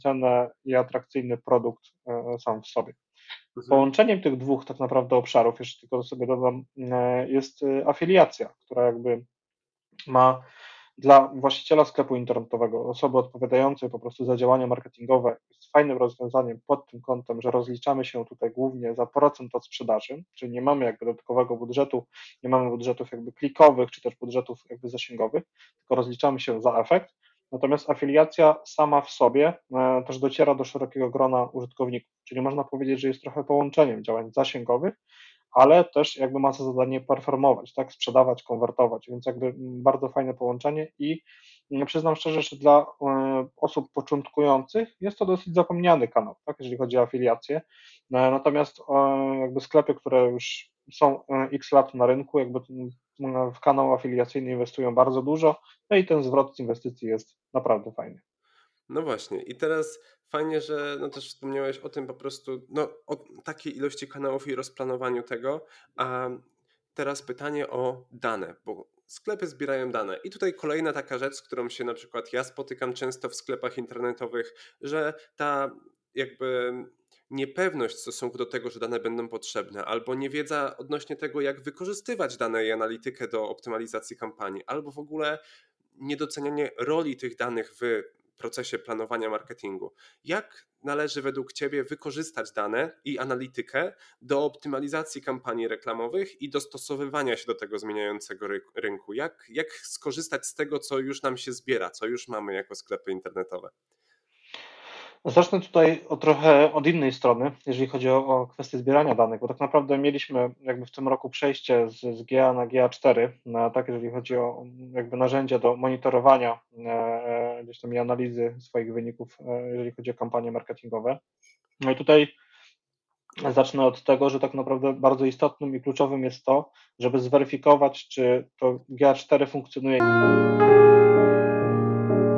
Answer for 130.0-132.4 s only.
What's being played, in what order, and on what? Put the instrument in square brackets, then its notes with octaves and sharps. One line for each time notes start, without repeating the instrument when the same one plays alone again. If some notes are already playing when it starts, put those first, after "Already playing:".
Already playing: [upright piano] A#2 [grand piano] F4
[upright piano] G3 D4 G#4 D#5
[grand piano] G#4
[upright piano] A#2 [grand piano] G4
[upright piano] G3 D4 G#4 D#5
A#2
G3 D4 G#4 D#5